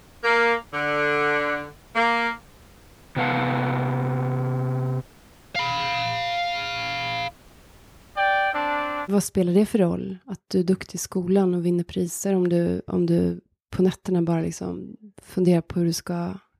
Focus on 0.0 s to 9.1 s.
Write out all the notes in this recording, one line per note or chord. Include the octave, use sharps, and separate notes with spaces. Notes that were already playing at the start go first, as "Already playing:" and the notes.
A#3
D3
A#3
C3 B3 B4 F5 F#5 A5
F5 B5
D5 G5
C4 D4